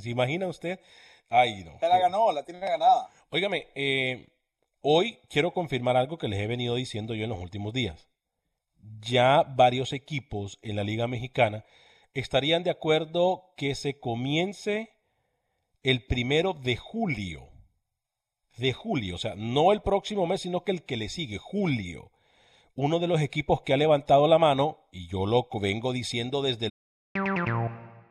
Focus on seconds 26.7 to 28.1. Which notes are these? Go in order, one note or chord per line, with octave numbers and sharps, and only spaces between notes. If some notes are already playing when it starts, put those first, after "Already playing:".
G3
G3
F3
A#2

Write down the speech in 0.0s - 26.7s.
¿Se imagina usted? Ay, no. Se la ganó, la tiene ganada. Óigame, eh, hoy quiero confirmar algo que les he venido diciendo yo en los últimos días. Ya varios equipos en la Liga Mexicana estarían de acuerdo que se comience el primero de julio. De julio, o sea, no el próximo mes, sino que el que le sigue, julio. Uno de los equipos que ha levantado la mano, y yo lo vengo diciendo desde